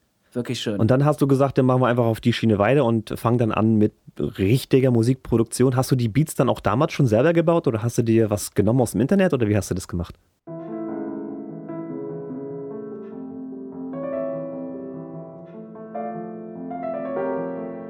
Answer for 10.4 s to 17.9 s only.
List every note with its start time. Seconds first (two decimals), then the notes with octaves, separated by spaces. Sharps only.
10.47 E3 E4
10.59 F4
10.68 A3 E4
10.88 C#2
11.08 C#2
11.29 C#2
11.49 E3
11.69 E3 E4
11.89 C#3
12.09 E3
12.30 C#3
12.50 E3
12.71 A3
12.91 G3
13.12 F2
13.31 F2
13.52 G3
13.72 F2
13.92 E3 C#5
14.03 D5
14.12 F2 C#5 E5
14.33 E3
14.52 F2
14.74 G3
14.94 E3
15.13 E3
15.34 F3
15.54 A3
15.75 A3
15.95 A3 D5 F5
16.15 F3
16.35 F3
16.55 F2
16.71 F5
16.76 A3
16.83 E5
16.94 F2 D5
17.05 C#5
17.16 F2 G4 A#4
17.37 F3
17.57 A3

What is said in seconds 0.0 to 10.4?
Wirklich schön. Und dann hast du gesagt, dann machen wir einfach auf die Schiene weiter und fangen dann an mit richtiger Musikproduktion. Hast du die Beats dann auch damals schon selber gebaut oder hast du dir was genommen aus dem Internet oder wie hast du das gemacht?